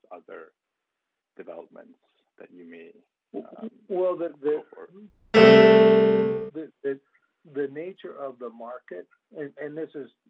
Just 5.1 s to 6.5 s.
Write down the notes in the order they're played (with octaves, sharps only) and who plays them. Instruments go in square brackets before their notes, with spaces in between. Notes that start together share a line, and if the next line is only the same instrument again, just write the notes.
[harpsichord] C2 A3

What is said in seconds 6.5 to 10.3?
the nature of the market, and this is